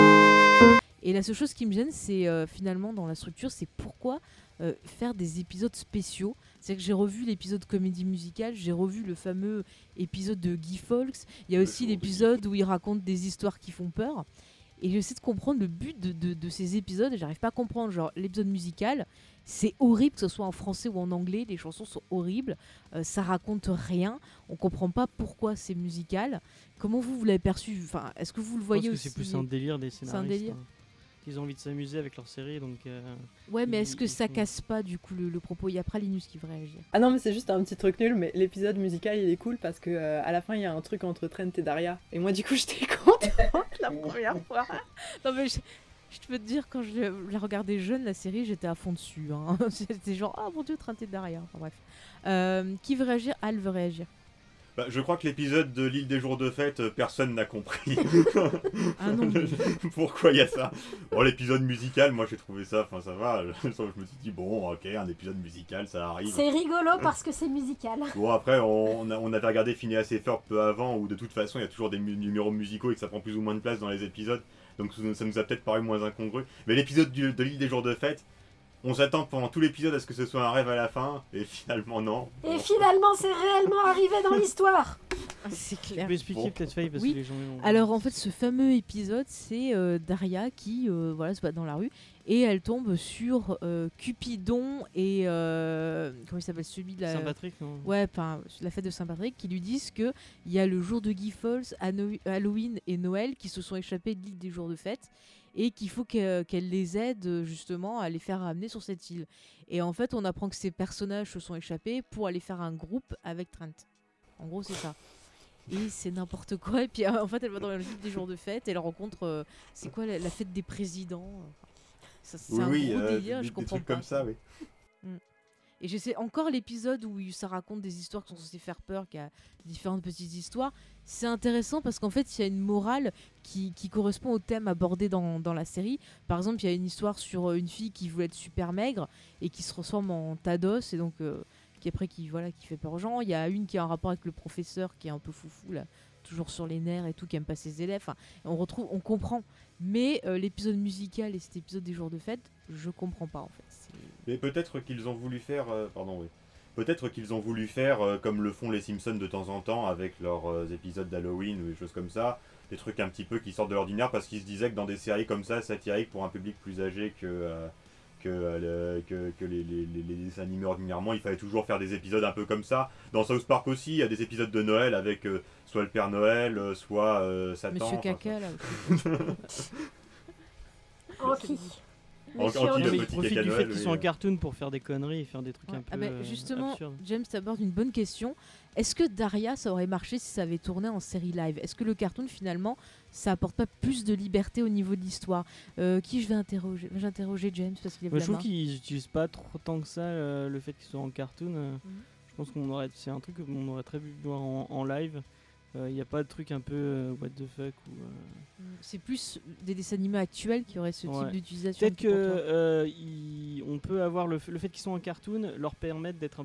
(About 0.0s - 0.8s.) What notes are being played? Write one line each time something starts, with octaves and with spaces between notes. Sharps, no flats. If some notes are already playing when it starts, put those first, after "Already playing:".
Already playing: D#3 G#3 C5
A#3